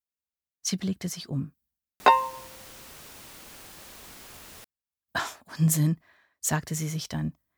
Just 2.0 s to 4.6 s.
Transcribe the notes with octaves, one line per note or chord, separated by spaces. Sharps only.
C5 A#5